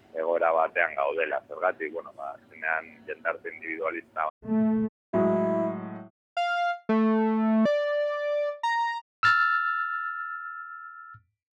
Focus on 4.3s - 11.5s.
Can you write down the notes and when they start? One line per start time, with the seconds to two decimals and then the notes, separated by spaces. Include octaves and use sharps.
4.45 A3
5.14 A2 F#3 G#3 E4
6.37 F5
6.89 A3
7.65 D5
8.63 A#5
9.23 E6 F6 A6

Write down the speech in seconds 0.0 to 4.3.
egora batean gaudela. Zergatik, bueno, ba, zenean jendarte individualista